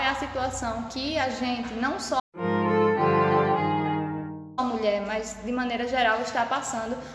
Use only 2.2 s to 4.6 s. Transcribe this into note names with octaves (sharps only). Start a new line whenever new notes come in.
G#2 F3 A#4
A4
G2 D3 F3 G4
G2 D#3 G#4